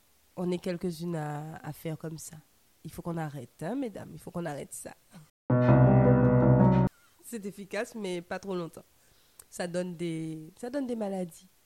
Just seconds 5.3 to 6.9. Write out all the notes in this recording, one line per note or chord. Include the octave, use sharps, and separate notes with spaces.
B2
C2
G3
B3
B2
C2
F#3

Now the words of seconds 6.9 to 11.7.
C'est efficace, mais pas trop longtemps. Ça donne des, ça donne des maladies